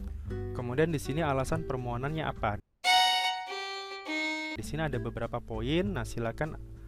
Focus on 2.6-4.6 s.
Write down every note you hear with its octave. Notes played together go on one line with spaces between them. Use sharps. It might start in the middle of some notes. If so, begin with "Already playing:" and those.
F#5 A#5
G4
D#4